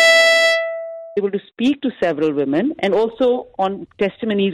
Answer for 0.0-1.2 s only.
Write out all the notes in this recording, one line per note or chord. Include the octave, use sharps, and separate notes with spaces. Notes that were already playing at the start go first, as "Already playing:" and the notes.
Already playing: E5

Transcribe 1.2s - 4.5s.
able to speak to several women and also on testimonies